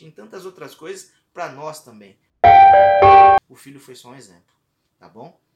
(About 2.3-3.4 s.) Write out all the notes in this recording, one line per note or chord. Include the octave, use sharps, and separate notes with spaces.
F5 G5
D5
G4 G5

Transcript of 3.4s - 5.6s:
O filho foi só um exemplo, tá bom?